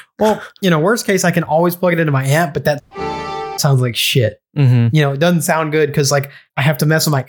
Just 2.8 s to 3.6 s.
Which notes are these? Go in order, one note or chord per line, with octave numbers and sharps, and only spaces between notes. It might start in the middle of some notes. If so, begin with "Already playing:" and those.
D#2 D3 F3 G#3 G4 A4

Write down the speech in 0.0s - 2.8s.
Well, you know, worst case, I can always plug it into my amp, but that